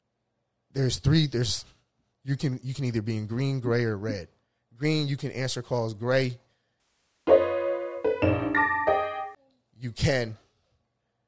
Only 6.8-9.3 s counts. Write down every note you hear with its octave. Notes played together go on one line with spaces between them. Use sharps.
F4 B4 C#5 D#5
B4
A#1 D#4 E7
A5 D6 A6 A#6
G#4 D#5 G5